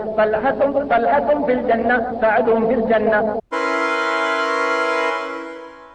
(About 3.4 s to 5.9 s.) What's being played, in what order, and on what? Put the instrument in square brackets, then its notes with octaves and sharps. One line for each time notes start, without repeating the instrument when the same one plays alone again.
[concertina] C#4 E4 A#4 B4 C6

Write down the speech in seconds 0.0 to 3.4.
സൽഹസും ബിൽജന്ന സഹദും ജന്ന സഅദും ബിൽ ജന്ന